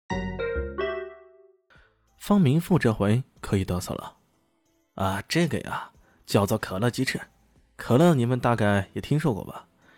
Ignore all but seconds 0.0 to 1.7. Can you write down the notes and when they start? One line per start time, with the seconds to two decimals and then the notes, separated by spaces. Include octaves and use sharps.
0.10 G1 F#2 F#3 A#5 A#6 B6
0.39 A#4 C5
0.56 C#2
0.78 F#4 G4 E5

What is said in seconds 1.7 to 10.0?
方明富这回可以嘚瑟了，啊，这个呀叫做可乐鸡翅，可乐你们大概也听说过吧？